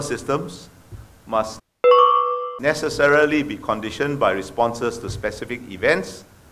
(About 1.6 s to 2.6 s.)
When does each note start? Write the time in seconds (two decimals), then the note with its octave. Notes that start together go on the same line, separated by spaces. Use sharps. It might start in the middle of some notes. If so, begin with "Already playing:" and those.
1.84 B4
1.91 C#6
1.99 D6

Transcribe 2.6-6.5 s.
necessarily be conditioned by responses to specific events